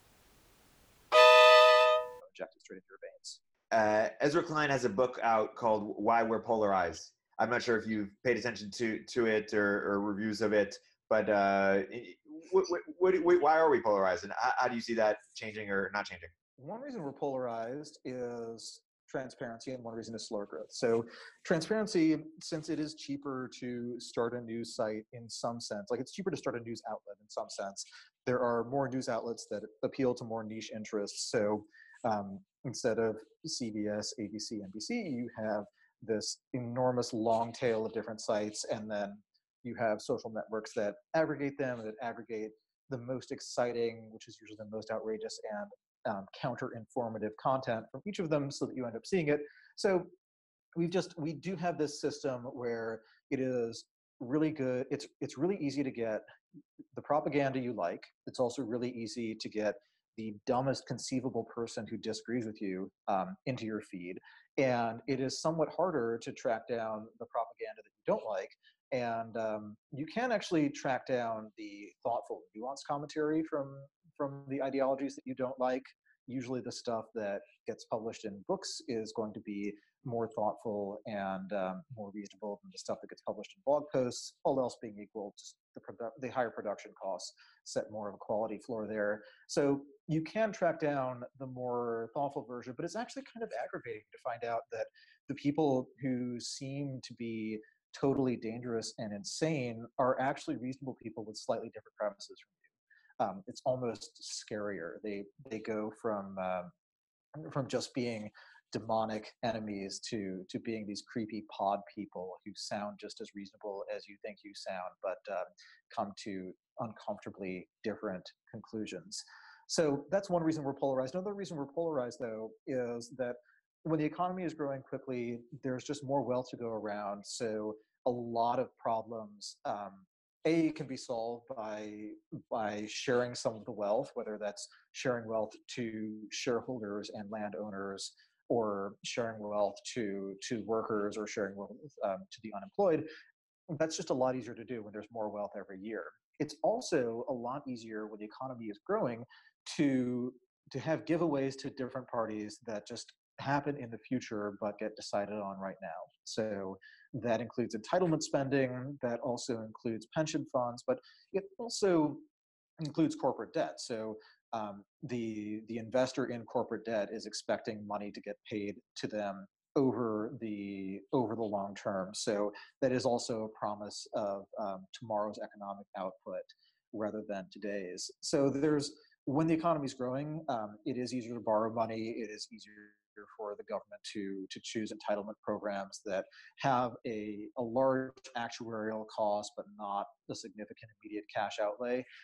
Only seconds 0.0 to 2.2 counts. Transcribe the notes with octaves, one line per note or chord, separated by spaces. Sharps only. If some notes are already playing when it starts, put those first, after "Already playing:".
B4 D#5 A5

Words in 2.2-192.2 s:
to inject it straight into your veins. Uh, Ezra Klein has a book out called "Why We're Polarized." I'm not sure if you've paid attention to to it or, or reviews of it, but uh, what, what, what, why are we polarized, and how, how do you see that changing or not changing? One reason we're polarized is transparency, and one reason is slower growth. So, transparency, since it is cheaper to start a news site in some sense, like it's cheaper to start a news outlet in some sense, there are more news outlets that appeal to more niche interests. So, um, instead of CBS, ABC, NBC, you have this enormous long tail of different sites and then you have social networks that aggregate them that aggregate the most exciting which is usually the most outrageous and um, counter informative content from each of them so that you end up seeing it. So we've just we do have this system where it is really good it's it's really easy to get the propaganda you like. It's also really easy to get the dumbest conceivable person who disagrees with you um, into your feed. And it is somewhat harder to track down the propaganda that you don't like. And um, you can actually track down the thoughtful, nuanced commentary from from the ideologies that you don't like usually the stuff that gets published in books is going to be more thoughtful and um, more reasonable than the stuff that gets published in blog posts. All else being equal, just the, produ- the higher production costs set more of a quality floor there. So you can track down the more thoughtful version, but it's actually kind of aggravating to find out that the people who seem to be totally dangerous and insane are actually reasonable people with slightly different premises from you um, it's almost scarier. They they go from um, from just being demonic enemies to to being these creepy pod people who sound just as reasonable as you think you sound, but um, come to uncomfortably different conclusions. So that's one reason we're polarized. Another reason we're polarized, though, is that when the economy is growing quickly, there's just more wealth to go around. So a lot of problems um, a can be solved by by sharing some of the wealth whether that's sharing wealth to shareholders and landowners or sharing wealth to to workers or sharing wealth um, to the unemployed that's just a lot easier to do when there's more wealth every year it's also a lot easier when the economy is growing to to have giveaways to different parties that just happen in the future but get decided on right now. So that includes entitlement spending, that also includes pension funds, but it also includes corporate debt. So um, the the investor in corporate debt is expecting money to get paid to them over the over the long term. So that is also a promise of um, tomorrow's economic output rather than today's. So there's when the economy is growing, um, it is easier to borrow money. It is easier for the government to to choose entitlement programs that have a, a large actuarial cost but not a significant immediate cash outlay